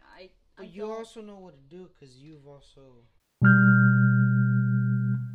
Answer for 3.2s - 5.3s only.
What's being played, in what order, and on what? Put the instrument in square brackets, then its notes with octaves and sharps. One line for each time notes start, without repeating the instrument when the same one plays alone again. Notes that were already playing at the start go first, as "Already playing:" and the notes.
[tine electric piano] B2 G3 F6 G6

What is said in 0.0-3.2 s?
I. I but you don't- also know what to do because you've also